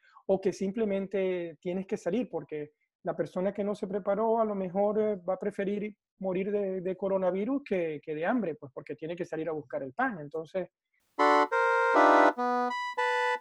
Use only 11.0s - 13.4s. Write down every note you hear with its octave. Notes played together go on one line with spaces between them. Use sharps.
D4 F#4 A4 B5 C6
A#4 C5
D4 D#4 F4 G4 B4 E5
B3
B5
B4 A5 B5